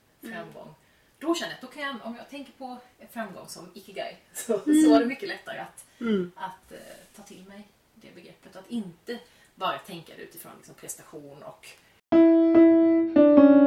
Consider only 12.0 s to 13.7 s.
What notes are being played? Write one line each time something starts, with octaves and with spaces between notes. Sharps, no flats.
E4
E4
D4
C#4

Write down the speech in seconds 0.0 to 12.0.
framgång. Mm. Då känner jag att då kan jag, om jag tänker på framgång som ikigai så, mm. så är det mycket lättare att, mm. att eh, ta till mig det begreppet. Att inte bara tänka det utifrån liksom, prestation och